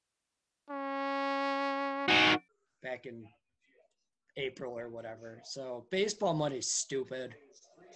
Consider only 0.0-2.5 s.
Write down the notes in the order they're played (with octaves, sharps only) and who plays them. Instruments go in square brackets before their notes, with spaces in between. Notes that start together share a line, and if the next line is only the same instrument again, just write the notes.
[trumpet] C#4
[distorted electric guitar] D#3 F#4 [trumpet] G#5